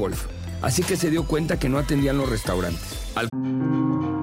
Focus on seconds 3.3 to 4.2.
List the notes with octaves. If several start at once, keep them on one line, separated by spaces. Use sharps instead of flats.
C3
C3
D#3
D#3
F#2
A#3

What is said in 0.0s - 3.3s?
golf, así que se dio cuenta que no atendían los restaurantes. Al